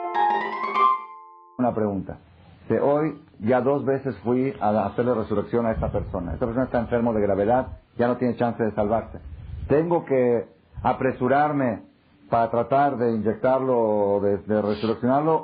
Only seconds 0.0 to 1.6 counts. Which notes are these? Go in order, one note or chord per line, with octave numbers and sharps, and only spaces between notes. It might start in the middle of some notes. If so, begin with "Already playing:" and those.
Already playing: F4 A4
G#5 A#5
A#5
B5
C6
C#6
C6 D6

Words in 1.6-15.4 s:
una pregunta. Hoy ya dos veces fui a hacerle resurrección a esta persona. Esta persona está enfermo de gravedad, ya no tiene chance de salvarse. Tengo que apresurarme para tratar de inyectarlo o de, de resurreccionarlo